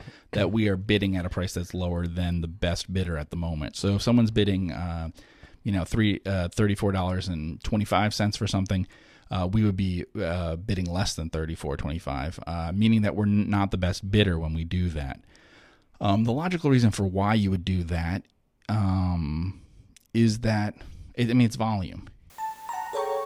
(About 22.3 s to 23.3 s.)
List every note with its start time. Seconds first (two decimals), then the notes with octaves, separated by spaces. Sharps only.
22.38 A5
22.69 F#5 A5 A#5
22.93 G#4 A4 C#5 G5 A#5 C#6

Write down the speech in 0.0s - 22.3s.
that we are bidding at a price that's lower than the best bidder at the moment. So if someone's bidding, uh, you know, three uh, thirty four dollars and twenty five cents for something. Uh, we would be uh, bidding less than thirty four twenty five, uh, meaning that we're not the best bidder when we do that. Um, the logical reason for why you would do that um, is that it, I mean it's volume.